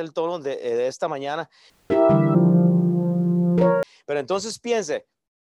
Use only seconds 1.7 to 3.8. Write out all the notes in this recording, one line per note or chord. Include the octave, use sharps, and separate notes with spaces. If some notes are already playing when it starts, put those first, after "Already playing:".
E4 G4 A#4 E5
D3 E3 G3
F3
A#4 C#5